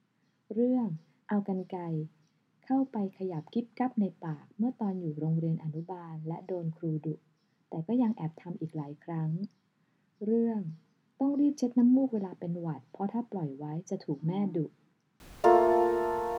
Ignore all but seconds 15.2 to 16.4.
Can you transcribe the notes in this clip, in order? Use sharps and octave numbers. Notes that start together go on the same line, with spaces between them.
A3 A#3 F4 A4